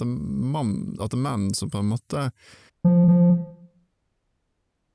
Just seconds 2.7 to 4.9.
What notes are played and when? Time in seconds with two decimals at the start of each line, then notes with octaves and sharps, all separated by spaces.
2.84 F3
3.08 F3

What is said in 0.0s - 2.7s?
At, det at menn som på en måte